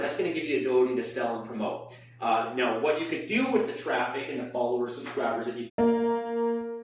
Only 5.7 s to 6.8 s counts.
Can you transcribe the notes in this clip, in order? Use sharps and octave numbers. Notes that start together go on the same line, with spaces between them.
A#3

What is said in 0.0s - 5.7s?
That's going to give you the ability to sell and promote. Uh, now, what you could do with the traffic and the followers, subscribers that you